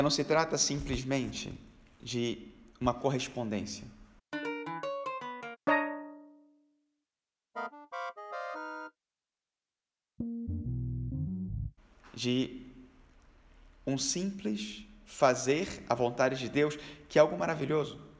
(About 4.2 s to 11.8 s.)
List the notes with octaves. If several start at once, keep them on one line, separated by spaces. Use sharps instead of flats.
D4
A#4
E3
C#5
C5
B3
A#3
D4 C#5 D#5 A#5
A3 B3 A#4 D#5 F5 B5
D4
C5 F5 B5 C#6 D6
G#4 D#5
C5 D5 D#5 F5 D#6
D#4 B4 F6
A#3
F2 A3 A#3 D4
B1 B2 E3
F2 D3 D#3 C4
G2 F#3
G#1 C#2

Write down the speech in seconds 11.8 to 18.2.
de um simples fazer a vontade de Deus, que é algo maravilhoso,